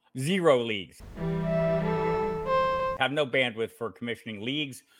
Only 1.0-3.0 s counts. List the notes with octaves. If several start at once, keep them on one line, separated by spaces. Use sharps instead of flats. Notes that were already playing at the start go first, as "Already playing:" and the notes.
E3 G3
E5
A4
C5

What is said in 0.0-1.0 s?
Zero leagues.